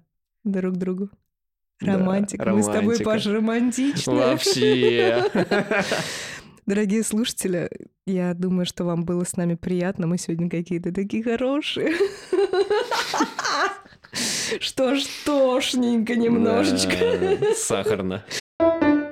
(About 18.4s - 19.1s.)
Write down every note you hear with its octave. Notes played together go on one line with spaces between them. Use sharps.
E4
D4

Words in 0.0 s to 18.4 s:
друг другу. Романтика. Мы с тобой, Паша, романтичные. Вообще. Дорогие слушатели, я думаю, что вам было с нами приятно. Мы сегодня какие-то такие хорошие. Что ж, тошненько немножечко. Да, сахарно.